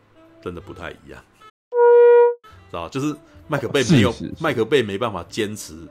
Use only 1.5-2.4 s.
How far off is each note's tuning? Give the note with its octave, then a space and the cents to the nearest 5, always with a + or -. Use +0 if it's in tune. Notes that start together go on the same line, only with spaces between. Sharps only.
A#4 +45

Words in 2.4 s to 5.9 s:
知道，就是麦克贝没有麦克贝没办法坚持